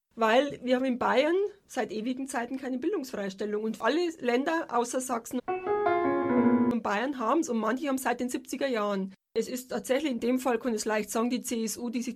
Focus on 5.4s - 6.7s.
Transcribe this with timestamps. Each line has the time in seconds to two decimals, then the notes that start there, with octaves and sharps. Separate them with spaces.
5.48 F#4
5.66 G#4
5.86 F4
6.04 C#4
6.22 C#4
6.29 B3
6.37 A#3
6.44 B3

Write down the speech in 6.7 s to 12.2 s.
und Bayern haben es und manche haben es seit den 70er Jahren. Es ist tatsächlich in dem Fall, kann ich es leicht sagen, die CSU, die sich